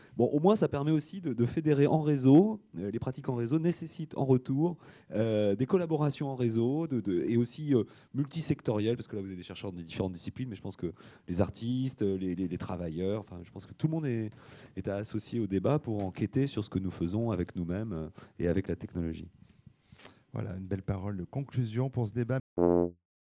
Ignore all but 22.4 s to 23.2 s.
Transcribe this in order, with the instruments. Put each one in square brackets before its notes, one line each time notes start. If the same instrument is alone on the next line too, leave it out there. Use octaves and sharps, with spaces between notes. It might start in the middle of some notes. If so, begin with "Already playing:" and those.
[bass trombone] F2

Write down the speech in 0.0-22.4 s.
bon, au moins ça permet aussi de, fédérer en réseau. Euh, les pratiques en réseau nécessitent en retour euh, des collaborations en réseau et aussi multisectorielles, parce que là vous avez des chercheurs de différentes disciplines, mais je pense que les artistes, les, travailleurs, enfin je pense que tout le monde est, associé au débat pour enquêter sur ce que nous faisons avec nous-mêmes et avec la technologie. Voilà, une belle parole de conclusion pour ce débat.